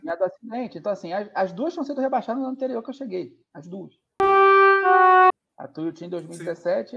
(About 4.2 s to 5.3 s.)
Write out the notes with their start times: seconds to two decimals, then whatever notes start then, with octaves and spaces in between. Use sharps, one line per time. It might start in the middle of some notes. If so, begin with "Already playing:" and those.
Already playing: G4
4.84 F#4